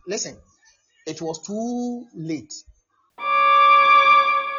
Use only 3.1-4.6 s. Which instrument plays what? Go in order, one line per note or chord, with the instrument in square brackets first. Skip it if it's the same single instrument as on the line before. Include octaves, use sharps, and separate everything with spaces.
[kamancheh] C#5 D6